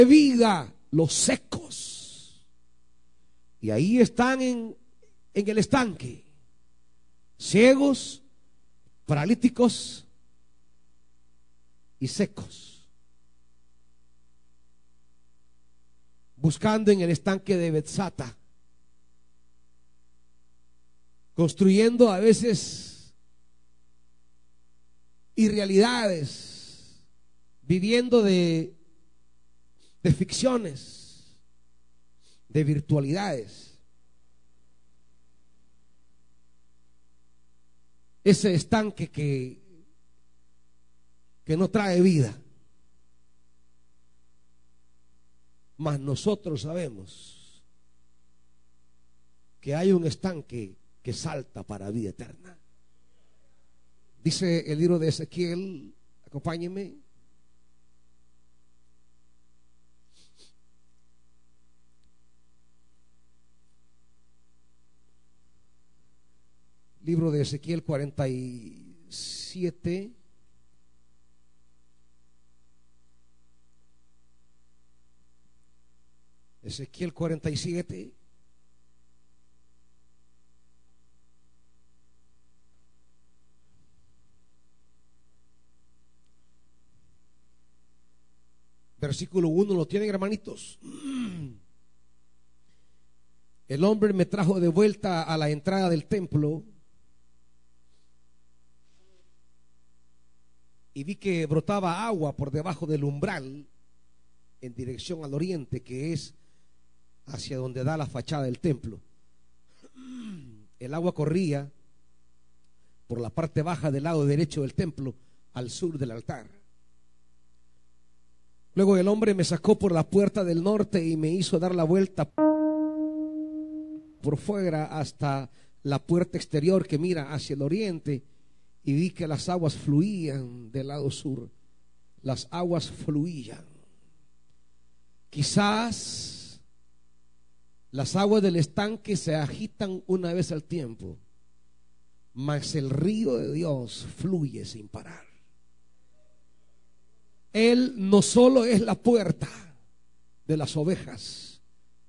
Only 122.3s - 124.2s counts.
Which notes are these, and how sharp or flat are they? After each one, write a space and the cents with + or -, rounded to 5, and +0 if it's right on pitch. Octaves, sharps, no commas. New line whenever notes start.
D#4 -10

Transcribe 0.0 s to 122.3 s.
vida, los secos. Y ahí están en, en el estanque, ciegos, paralíticos y secos. Buscando en el estanque de Betzata, construyendo a veces y realidades, viviendo de, de ficciones, de virtualidades. Ese estanque que, que no trae vida. Mas nosotros sabemos que hay un estanque que salta para vida eterna. Dice el libro de Ezequiel, acompáñenme. Libro de Ezequiel 47. Ezequiel 47. Versículo 1, ¿lo tienen hermanitos? El hombre me trajo de vuelta a la entrada del templo y vi que brotaba agua por debajo del umbral en dirección al oriente, que es hacia donde da la fachada del templo. El agua corría por la parte baja del lado derecho del templo al sur del altar. Luego el hombre me sacó por la puerta del norte y me hizo dar la vuelta